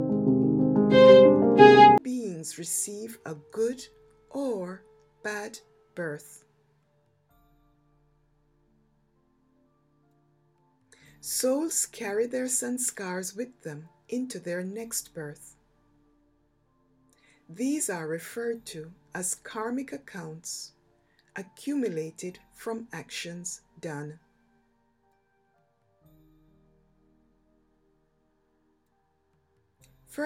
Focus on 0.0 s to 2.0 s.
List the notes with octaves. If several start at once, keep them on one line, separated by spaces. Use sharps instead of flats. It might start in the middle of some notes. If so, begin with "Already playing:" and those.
Already playing: C3 D#3 C4
G#3
C3
D#3
C4
G#3
C3 C5
G3
D4
A#3
C3 G#4
G3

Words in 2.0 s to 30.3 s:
beings receive a good or bad birth. Souls carry their sanskars with them into their next birth. These are referred to as karmic accounts accumulated from actions done. For